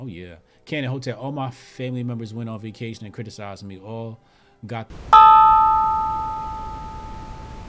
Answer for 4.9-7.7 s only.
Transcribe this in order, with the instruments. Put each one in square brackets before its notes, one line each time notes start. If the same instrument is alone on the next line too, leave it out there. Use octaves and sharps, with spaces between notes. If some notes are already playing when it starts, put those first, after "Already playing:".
[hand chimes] A5 D#6 E6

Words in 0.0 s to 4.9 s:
Oh yeah. Cannon Hotep. All my family members went on vacation and criticized me. All got